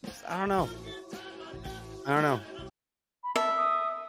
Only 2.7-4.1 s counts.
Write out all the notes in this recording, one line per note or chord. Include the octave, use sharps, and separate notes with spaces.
B5
E5 A5
D#6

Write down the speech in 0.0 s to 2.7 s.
I don't know. I don't know.